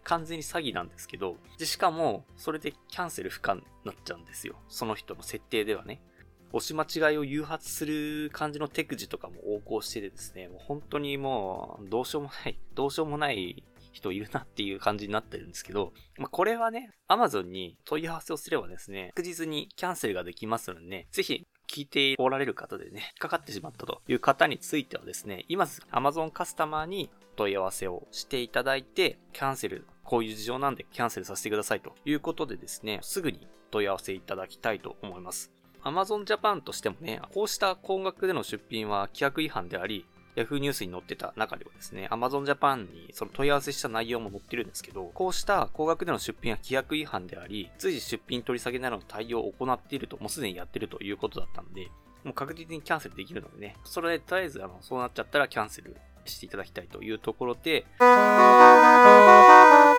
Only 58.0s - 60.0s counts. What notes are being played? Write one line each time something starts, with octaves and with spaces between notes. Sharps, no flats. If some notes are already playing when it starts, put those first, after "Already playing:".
Already playing: B3 B4
G#3
F#4
D#4
B3
G#3
F#4
D#4
D4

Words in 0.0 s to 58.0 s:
完全に詐欺なんですけど、でしかも、それでキャンセル不可になっちゃうんですよ。その人の設定ではね。押し間違いを誘発する感じの手口とかも横行しててですね、もう本当にもう、どうしようもない、 どうしようもない人いるなっていう感じになってるんですけど、まあ、これはね、Amazon に問い合わせをすればですね、確実にキャンセルができますのでね、ぜひ聞いておられる方でね、引っかかってしまったという方についてはですね、今すぐ Amazon カスタマーに問い合わせをしていただいて、キャンセル、こういう事情なんでキャンセルさせてくださいということでですね、すぐに問い合わせいただきたいと思います。Amazon Japan としてもね、こうした高額での出品は規約違反であり、Yahoo ニュースに載ってた中ではですね、Amazon Japan にその問い合わせした内容も載ってるんですけど、こうした高額での出品は規約違反であり、随時出品取り下げなどの対応を行っていると、もうすでにやってるということだったんで、もう確実にキャンセルできるのでね、それでとりあえずあの、そうなっちゃったらキャンセルしていただきたいというところで、